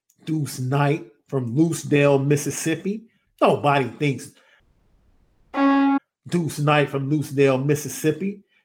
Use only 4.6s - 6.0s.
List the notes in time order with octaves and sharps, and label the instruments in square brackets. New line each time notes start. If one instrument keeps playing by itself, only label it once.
[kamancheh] C#4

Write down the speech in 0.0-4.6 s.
Deuce Knight from Lucedale, Mississippi. Nobody thinks